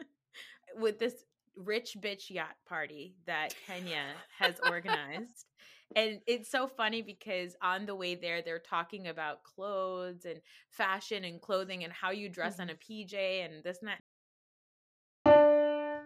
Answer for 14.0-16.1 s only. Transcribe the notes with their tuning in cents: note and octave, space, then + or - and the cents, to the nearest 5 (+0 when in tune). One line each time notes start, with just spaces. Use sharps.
D4 +10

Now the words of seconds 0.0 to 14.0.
with this rich bitch yacht party that Kenya has organized. And it's so funny because on the way there they're talking about clothes and fashion and clothing and how you dress on a PJ and this and that.